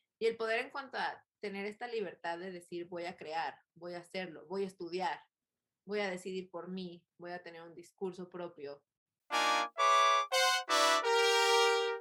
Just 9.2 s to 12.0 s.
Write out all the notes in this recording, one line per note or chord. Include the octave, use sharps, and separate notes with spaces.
A#3 D4 D#4 F4 G#5 D6
G#4 B4 C#5 E5 D6
C5 F#5
D4 E4 F#4 B4 D5 E5
G4 A#4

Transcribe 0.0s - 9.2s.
y el poder en cuanto a tener esta libertad de decir voy a crear, voy a hacerlo, voy a estudiar, voy a decidir por mí, voy a tener un discurso propio.